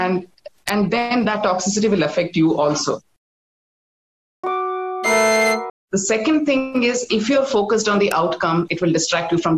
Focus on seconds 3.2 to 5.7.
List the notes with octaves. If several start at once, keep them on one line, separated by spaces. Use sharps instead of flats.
F#4 D6
A3 A#4 B4 E5 C7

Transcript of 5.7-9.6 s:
The second thing is if you're focused on the outcome, it will distract you from